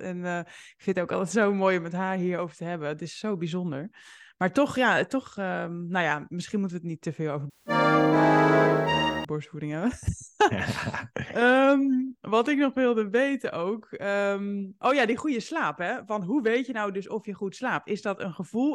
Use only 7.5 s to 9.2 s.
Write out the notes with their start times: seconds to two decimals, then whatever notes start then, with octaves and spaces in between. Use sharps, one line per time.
7.69 D#3 F#3 A#3 C4 D5
8.11 G#3 A3 E4
8.87 D#2 A#5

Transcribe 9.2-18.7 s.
borstvoeding hebben. Ehm, wat ik nog wilde weten ook. ehm, oh ja, die goede slaap, hè? Van hoe weet je nou dus of je goed slaapt? Is dat een gevoel?